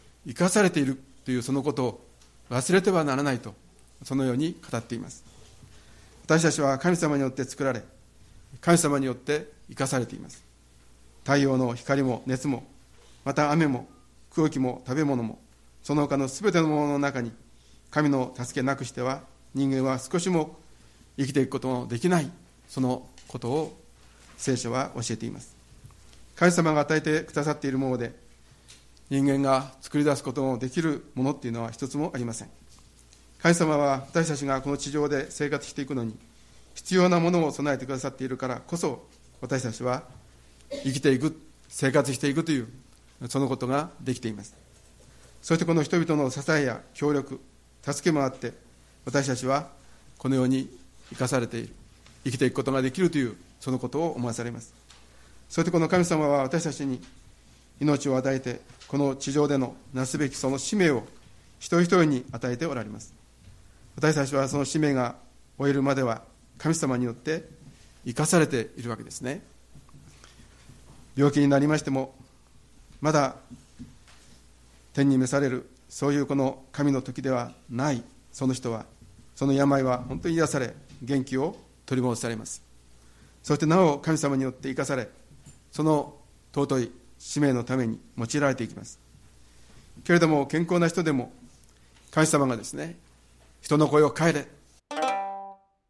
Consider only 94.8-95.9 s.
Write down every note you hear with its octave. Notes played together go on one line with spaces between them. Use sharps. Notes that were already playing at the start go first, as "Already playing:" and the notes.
D4
D#3
C4
G3